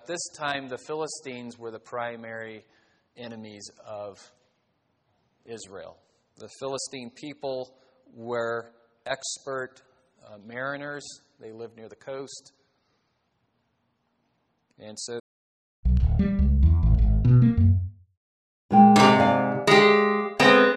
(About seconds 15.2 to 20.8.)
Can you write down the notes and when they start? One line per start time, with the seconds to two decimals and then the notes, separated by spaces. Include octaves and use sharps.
15.85 B1
16.00 D1
16.19 G3
16.39 C#2
16.63 E2
16.83 A1
16.99 G#1
17.25 B2
17.42 A#3
17.57 F#2
18.71 A#2 G#3 G5
18.96 G#2 C3
19.19 D5 F5 G#5
19.67 G#3 G4
20.39 G#3 B3 C4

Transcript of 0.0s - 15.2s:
this time, the Philistines were the primary enemies of Israel. The Philistine people were expert uh, mariners, they lived near the coast. And so